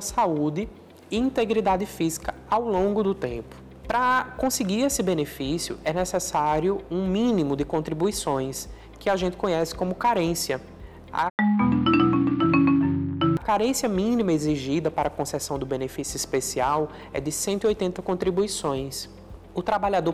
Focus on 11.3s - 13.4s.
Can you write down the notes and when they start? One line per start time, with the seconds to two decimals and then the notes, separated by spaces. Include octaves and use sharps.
11.39 G#3
11.59 E2 B2 F#3 B3
11.72 D4
11.86 E4
11.94 D4
12.00 E2 B2 F#3 E4
12.13 C#4
12.27 D4
12.40 F#2 C#3 E3 E4
12.53 C#4
12.67 C#4
12.81 F#2 C#3 E3
13.21 C#3 E3 E4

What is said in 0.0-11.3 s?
saúde e integridade física ao longo do tempo. Para conseguir esse benefício, é necessário um mínimo de contribuições, que a gente conhece como carência. A